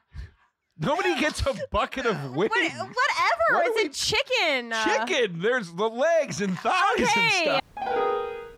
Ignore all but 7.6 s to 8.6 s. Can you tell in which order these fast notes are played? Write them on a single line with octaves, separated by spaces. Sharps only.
G#5 G5 B4 A#4 G#4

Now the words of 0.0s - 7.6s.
Nobody gets a bucket of wings. What, whatever. What it's a chicken. uh, Chicken. There's the legs and thighs and stuff.